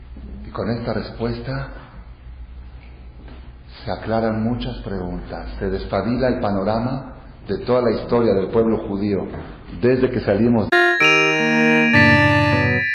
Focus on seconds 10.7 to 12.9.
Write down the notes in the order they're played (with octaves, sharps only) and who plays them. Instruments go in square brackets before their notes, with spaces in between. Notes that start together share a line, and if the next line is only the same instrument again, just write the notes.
[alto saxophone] F4 [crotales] G#6 A#6
[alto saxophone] D#3 [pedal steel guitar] G4 E6 [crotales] D7 D#7 F7
[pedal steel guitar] A#3
[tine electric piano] F#2 A2 C#3 [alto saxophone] D4 [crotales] A6 B6 D7
[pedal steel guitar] F#3 B3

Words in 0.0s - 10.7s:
Y con esta respuesta se aclaran muchas preguntas, se despabila el panorama de toda la historia del pueblo judío desde que salimos